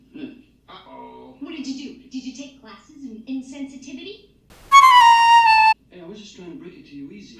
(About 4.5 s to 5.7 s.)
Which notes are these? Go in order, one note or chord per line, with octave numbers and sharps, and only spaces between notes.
C#6
C6
B5
A#5
A5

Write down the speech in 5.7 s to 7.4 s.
Hey, I was just trying to break it to you easy.